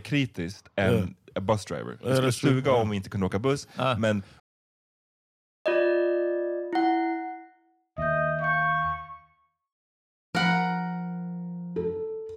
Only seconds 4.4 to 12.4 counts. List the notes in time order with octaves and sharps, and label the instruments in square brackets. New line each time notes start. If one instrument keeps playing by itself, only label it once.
[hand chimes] F4 D5 D#5
E4 F#5
[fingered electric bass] D#2 [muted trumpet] D#5 [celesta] E5 G6
[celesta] F5 G6 [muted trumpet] C#6
[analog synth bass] F3 [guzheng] A#4 F#5 B5
[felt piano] A4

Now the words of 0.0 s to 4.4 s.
kritiskt än en bus driver. Yeah, Det skulle suga om vi inte kunde åka buss, men